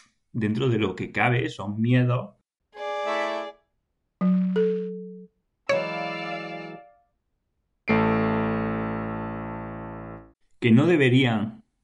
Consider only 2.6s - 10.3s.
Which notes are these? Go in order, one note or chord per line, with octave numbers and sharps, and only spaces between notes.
G#4 D5
A3 E4 E5
F#3
A4
E3 F#3 G#3 C#5 D5 F5 E6
A1 A3 C7 D7